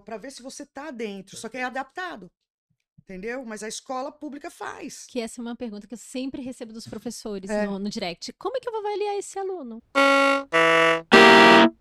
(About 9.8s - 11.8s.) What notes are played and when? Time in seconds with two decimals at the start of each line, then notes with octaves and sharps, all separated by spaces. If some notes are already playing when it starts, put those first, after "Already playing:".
9.96 C#4
10.54 E3
11.13 A#3 E4 G4 A#4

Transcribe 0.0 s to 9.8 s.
Para ver se você tá dentro, só que é adaptado. Entendeu? Mas a escola pública faz. Que essa é uma pergunta que eu sempre recebo dos professores é. no, no, direct. Como é que eu vou avaliar esse aluno?